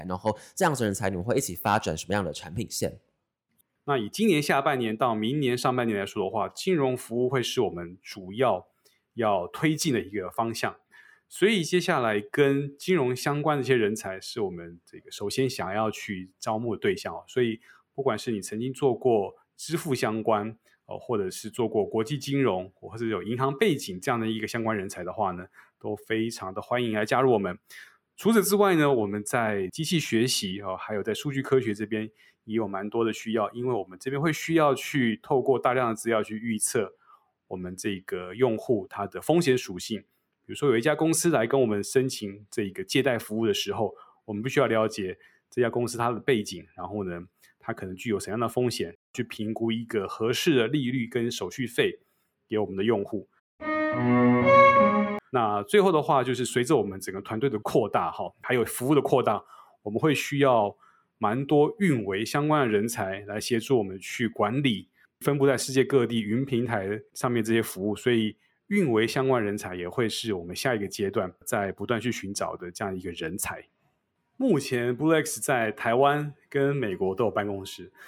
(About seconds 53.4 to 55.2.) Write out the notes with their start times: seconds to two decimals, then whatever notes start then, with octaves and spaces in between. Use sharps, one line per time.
53.63 D#4
53.98 B2
54.44 C#5
54.81 G#3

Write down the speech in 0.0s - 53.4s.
然后这样子人才你们会一起发展什么样的产品线？那以今年下半年到明年上半年来说的话，金融服务会是我们主要要推进的一个方向。所以接下来跟金融相关的一些人才，是我们这个首先想要去招募的对象哦。所以不管是你曾经做过支付相关哦，或者是做过国际金融，或者有银行背景这样的一个相关人才的话呢，都非常的欢迎来加入我们。除此之外呢，我们在机器学习哦，还有在数据科学这边也有蛮多的需要，因为我们这边会需要去透过大量的资料去预测我们这个用户他的风险属性。比如说，有一家公司来跟我们申请这个借贷服务的时候，我们必须要了解这家公司它的背景，然后呢，它可能具有什么样的风险，去评估一个合适的利率跟手续费给我们的用户。